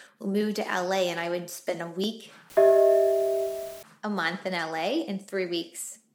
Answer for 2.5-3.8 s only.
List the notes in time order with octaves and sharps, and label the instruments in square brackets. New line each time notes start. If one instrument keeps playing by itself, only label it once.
[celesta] G4 D#5 E5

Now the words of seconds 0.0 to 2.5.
moved to LA and I would spend a week